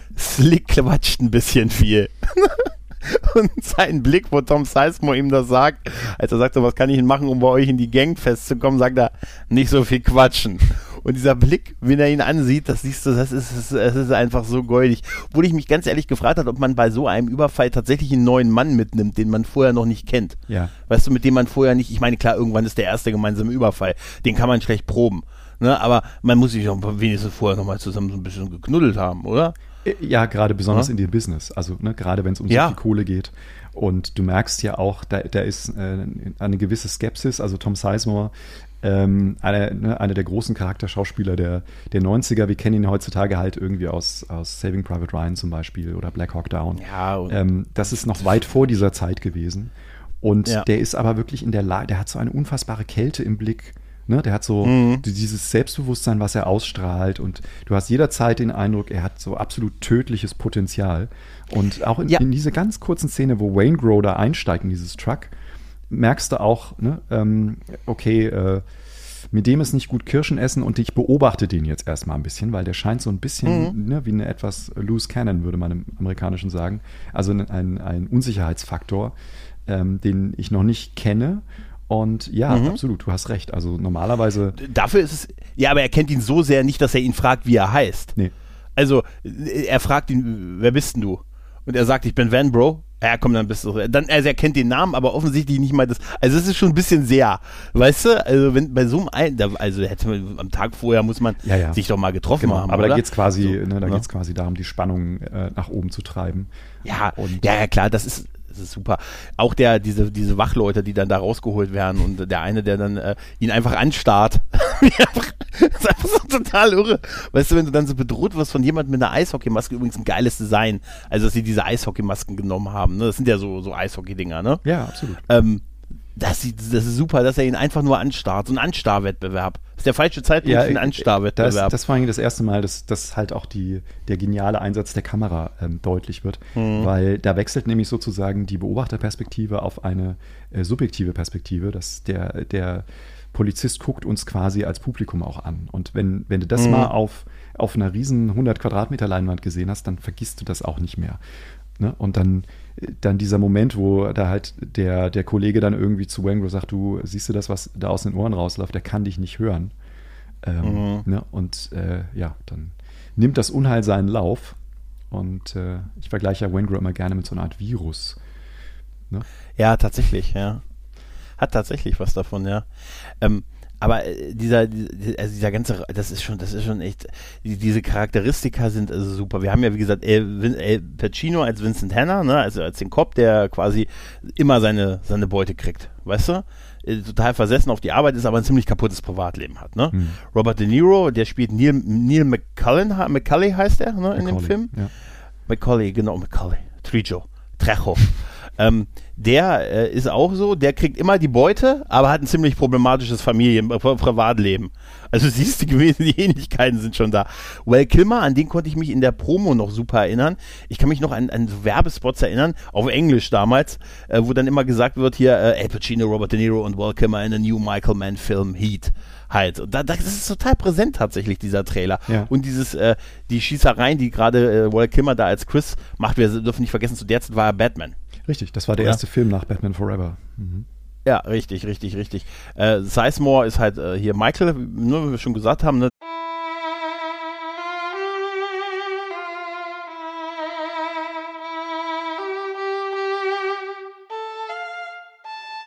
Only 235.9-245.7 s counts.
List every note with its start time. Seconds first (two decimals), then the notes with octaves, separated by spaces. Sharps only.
236.03 E4
237.57 F4
237.95 G4
239.11 F4
239.87 E4
241.42 E4
242.19 G4
242.57 G4
242.95 G4
244.11 A4
244.49 F5
245.26 A5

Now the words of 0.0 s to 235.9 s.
Slick quatscht ein bisschen viel. Und sein Blick, wo Tom Sizemore ihm das sagt, als er sagt, so, was kann ich denn machen, um bei euch in die Gang festzukommen, sagt er, nicht so viel quatschen. Und dieser Blick, wenn er ihn ansieht, das siehst du, das ist, das ist, das ist einfach so goldig. Obwohl ich mich ganz ehrlich gefragt habe, ob man bei so einem Überfall tatsächlich einen neuen Mann mitnimmt, den man vorher noch nicht kennt. Ja. Weißt du, mit dem man vorher nicht, ich meine, klar, irgendwann ist der erste gemeinsame Überfall. Den kann man schlecht proben. Ne? Aber man muss sich doch wenigstens vorher nochmal zusammen so ein bisschen geknuddelt haben, oder? Ja, gerade besonders Ja. in dem Business. Also ne, gerade wenn es um Ja. so viel Kohle geht. Und du merkst ja auch, da, da ist äh, eine gewisse Skepsis. Also Tom Sizemore, ähm, einer, ne, einer der großen Charakterschauspieler der, der 90er. Wir kennen ihn heutzutage halt irgendwie aus, aus Saving Private Ryan zum Beispiel oder Black Hawk Down. Ja, Ähm, das ist noch weit vor dieser Zeit gewesen. Und Ja. der ist aber wirklich in der Lage, der hat so eine unfassbare Kälte im Blick. Ne? Der hat so Mhm. dieses Selbstbewusstsein, was er ausstrahlt. Und du hast jederzeit den Eindruck, er hat so absolut tödliches Potenzial. Und auch in, Ja. in dieser ganz kurzen Szene, wo Wayne Grow da einsteigt in dieses Truck, merkst du auch, ne, ähm, okay, äh, mit dem ist nicht gut Kirschen essen und ich beobachte den jetzt erstmal ein bisschen, weil der scheint so ein bisschen ne, wie eine etwas loose cannon, würde man im Amerikanischen sagen. Also ein, ein, ein Unsicherheitsfaktor, ähm, den ich noch nicht kenne. Und ja, absolut, du hast recht. Also normalerweise, dafür ist es, ja, aber er kennt ihn so sehr nicht, dass er ihn fragt, wie er heißt. nee, Also, äh, er fragt ihn, wer bist denn du? Und er sagt, ich bin Van Bro. Ja, komm, dann bist du. Dann, also er kennt den Namen, aber offensichtlich nicht mal das. Also es ist schon ein bisschen sehr, weißt du? Also wenn bei so einem, ein, da- also hätte man am Tag vorher muss man Ja, ja. sich doch mal getroffen genau. haben. Aber oder? da geht es quasi, So, ne, da ne? geht's quasi darum, die Spannung äh, nach oben zu treiben. Ja, Und- ja, ja, klar, das ist, das ist super. Auch der, diese, diese Wachleute, die dann da rausgeholt werden und der eine, der dann äh, ihn einfach anstarrt. Das ist einfach so total irre. Weißt du, wenn du dann so bedroht wirst von jemandem mit einer Eishockeymaske, übrigens ein geiles Design, also dass sie diese Eishockeymasken genommen haben. Ne? Das sind ja so, so Eishockey-Dinger, ne? Ja, absolut. Ähm, das, sieht- das ist super, dass er ihn einfach nur anstarrt. So ein Anstarrwettbewerb. Das ist der falsche Zeitpunkt für einen äh, das, Anstarrwettbewerb. das war eigentlich das erste Mal, dass, dass halt auch die, der geniale Einsatz der Kamera ähm, deutlich wird, Mhm. weil da wechselt nämlich sozusagen die Beobachterperspektive auf eine äh, subjektive Perspektive, dass der, der Polizist guckt uns quasi als Publikum auch an. Und wenn, wenn du das Mhm. mal auf, auf einer riesen 100 Quadratmeter Leinwand gesehen hast, dann vergisst du das auch nicht mehr. Ne? Und dann, dann dieser Moment, wo da halt der, der Kollege dann irgendwie zu Wangro sagt, du siehst du das, was da aus den Ohren rausläuft, der kann dich nicht hören. Ähm, ne? Und äh, ja, dann nimmt das Unheil seinen Lauf. Und äh, ich vergleiche ja Wangro immer gerne mit so einer Art Virus. Ne? Ja, tatsächlich, ja. Hat tatsächlich was davon, ja. Ähm, aber äh, dieser, die- also dieser ganze, das ist schon, das ist schon echt, die, diese Charakteristika sind also super. Wir haben ja, wie gesagt, El, El Pacino als Vincent Hanna, ne, also als den Cop, der quasi immer seine, seine Beute kriegt, weißt du? Äh, Total versessen auf die Arbeit ist, aber ein ziemlich kaputtes Privatleben hat, ne? Hm. Robert De Niro, der spielt Neil, Neil McCullen, McCulley heißt er, ne, in dem Film. Ja. Macaulay, genau, Macaulay. Trijo. Trejo. ähm, der äh, ist auch so, der kriegt immer die Beute, aber hat ein ziemlich problematisches Familien-, äh, Pri- Privatleben. Also siehst du, gewesen, die Ähnlichkeiten sind schon da. Well Kilmer, an den konnte ich mich in der Promo noch super erinnern. Ich kann mich noch an, an Werbespots erinnern, auf Englisch damals, äh, wo dann immer gesagt wird hier, äh, Al Pacino, Robert De Niro und Well Kilmer in a new Michael Mann Film Heat. Halt. Und da, das ist total präsent tatsächlich, dieser Trailer. Ja. Und dieses, äh, die Schießereien, die gerade äh, Walt Kilmer da als Chris macht, wir dürfen nicht vergessen, zu der Zeit war er Batman. Richtig, das war der Ja. erste Film nach Batman Forever. Mhm. Ja, richtig, richtig, richtig. Äh, Sizemore ist halt äh, hier Michael, ne, wie wir schon gesagt haben, ne?